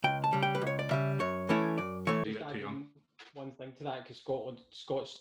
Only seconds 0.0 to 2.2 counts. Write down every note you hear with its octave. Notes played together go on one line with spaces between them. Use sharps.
C#2 G5
A5
C#3 G3
G5
B4
C#2
C#5
D5
C#3 G3 E5
F#2 C#5
E3 A3 C#4 E4
F#2 D5
E3 A3 C#5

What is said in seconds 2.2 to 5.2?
just adding one thing to that because Scotland Scott's